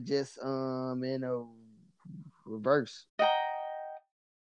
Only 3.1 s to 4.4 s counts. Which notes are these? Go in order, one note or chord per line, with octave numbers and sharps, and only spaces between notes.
D#5 F#5 G5 A#5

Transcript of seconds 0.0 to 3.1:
just um in a reverse.